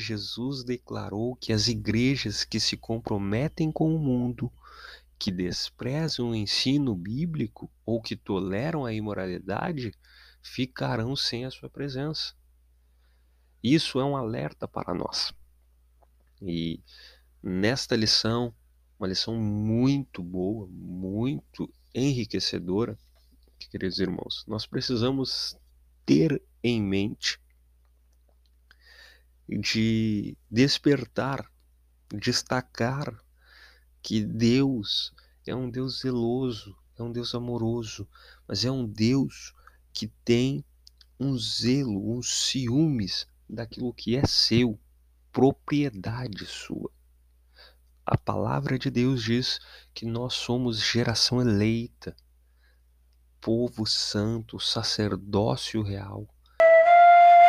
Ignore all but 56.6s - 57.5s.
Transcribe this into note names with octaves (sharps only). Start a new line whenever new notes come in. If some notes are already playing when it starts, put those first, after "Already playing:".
Already playing: E5
F5